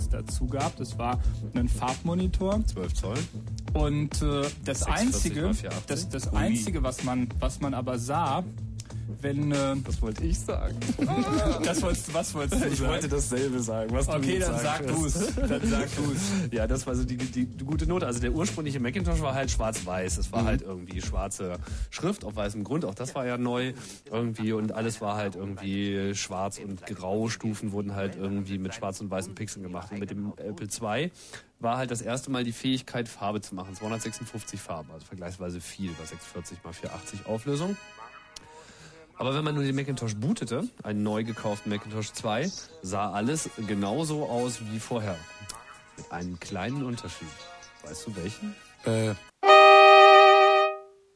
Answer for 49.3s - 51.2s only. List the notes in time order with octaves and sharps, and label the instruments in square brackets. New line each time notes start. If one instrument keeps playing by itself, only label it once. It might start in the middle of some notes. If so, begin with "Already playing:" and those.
[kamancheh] G4 D#5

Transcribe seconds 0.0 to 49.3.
es dazu gab, das war ein Farbmonitor. 12 Zoll. Und äh, das 640 einzige, mal 480. das, das einzige, was man, was man aber sah, wenn äh, das wollte ich sagen. das wolltest, was wolltest du Ich sagen? wollte dasselbe sagen, was du Okay, jetzt dann sag du's. Dann sag du's. Ja, das war so die, die, die gute Note. Also der ursprüngliche Macintosh war halt schwarz-weiß. Es war Mhm. halt irgendwie schwarze Schrift auf weißem Grund. Auch das war ja neu irgendwie und alles war halt irgendwie schwarz und grau. Stufen wurden halt irgendwie mit schwarz und weißen Pixeln gemacht. Und mit dem Apple II war halt das erste Mal die Fähigkeit, Farbe zu machen. 256 Farben, also vergleichsweise viel bei 640 x 480 Auflösung. Aber wenn man nur den Macintosh bootete, einen neu gekauften Macintosh 2, sah alles genauso aus wie vorher. Mit einem kleinen Unterschied. Weißt du welchen? Äh,